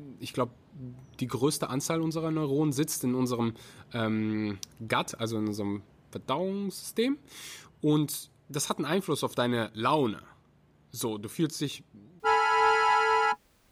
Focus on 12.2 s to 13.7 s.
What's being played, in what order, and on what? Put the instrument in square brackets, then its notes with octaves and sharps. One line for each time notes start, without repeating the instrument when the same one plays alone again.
[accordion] A4 G#5 B5 F6